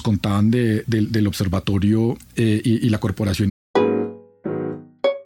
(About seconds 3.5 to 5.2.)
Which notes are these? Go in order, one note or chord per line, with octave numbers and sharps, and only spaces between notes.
G#2 F#3 A#3 C#4 G#4 B4
G#2 D#3 F#3 B3
C#5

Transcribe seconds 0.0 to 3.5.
contaban de, del Observatorio eh, y, la Corporación